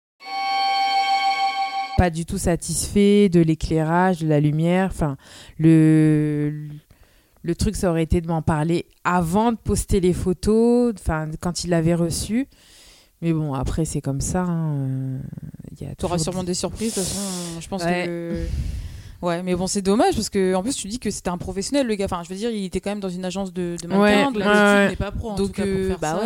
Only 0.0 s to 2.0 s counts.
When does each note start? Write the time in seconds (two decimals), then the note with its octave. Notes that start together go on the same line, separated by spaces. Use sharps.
0.26 G5 C#6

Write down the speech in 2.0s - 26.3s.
pas du tout satisfait de l'éclairage, de la lumière, enfin le le truc, ça aurait été de m'en parler avant de poster les photos, enfin quand il l'avait reçu. Mais bon, après, c'est comme ça. hein, il y a T'auras toujours sûrement des surprises. De toute façon, je pense Ouais. que. Ouais, mais bon, c'est dommage parce que en plus tu dis que c'était un professionnel le gars. Enfin, je veux dire, il était quand même dans une agence de, de donc, ouais, ouais. n'est pas pro en Donc, tout cas pour euh, faire bah ça.